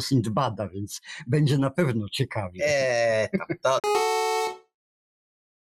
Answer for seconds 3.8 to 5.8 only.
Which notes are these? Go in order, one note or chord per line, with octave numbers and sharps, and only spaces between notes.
G#4
F#4 A4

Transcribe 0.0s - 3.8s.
Sindbada, więc będzie na pewno ciekawie. Eee, to,